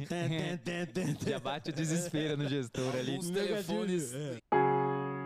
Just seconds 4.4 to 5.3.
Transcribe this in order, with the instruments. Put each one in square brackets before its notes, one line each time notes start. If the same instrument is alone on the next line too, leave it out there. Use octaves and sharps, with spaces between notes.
[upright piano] C#3 F#3 G#4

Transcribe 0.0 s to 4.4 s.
Tã, tã. Já bate o desespero no gestor ali. Negativo, telefones é.